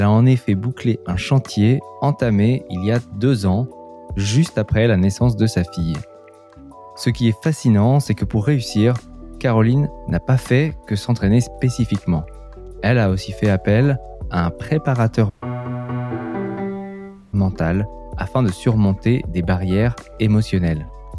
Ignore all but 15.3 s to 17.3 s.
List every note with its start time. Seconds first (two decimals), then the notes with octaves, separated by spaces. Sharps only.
15.42 B2
15.66 B2
15.89 B2
16.11 A2
16.34 G3
16.57 G3